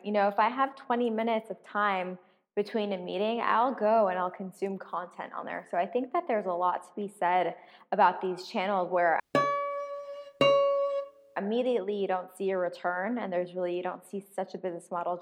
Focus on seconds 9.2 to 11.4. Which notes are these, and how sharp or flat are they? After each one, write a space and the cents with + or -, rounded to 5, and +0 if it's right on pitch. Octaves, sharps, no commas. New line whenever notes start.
C#5 +45
C#5 +15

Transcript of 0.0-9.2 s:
you know, if I have 20 minutes of time between a meeting, I'll go and I'll consume content on there. So I think that there's a lot to be said about these channels where